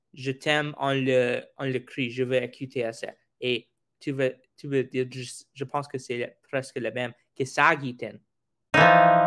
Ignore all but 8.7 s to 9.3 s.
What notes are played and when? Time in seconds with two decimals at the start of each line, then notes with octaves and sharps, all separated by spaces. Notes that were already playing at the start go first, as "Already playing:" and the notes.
8.74 D#4
8.77 E3
8.81 F3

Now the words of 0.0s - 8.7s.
je t'aime, on le, on le crie, je vais écouter à ça. Et tu veux, tu veux dire, je, pense que c'est presque le même que Sagiten.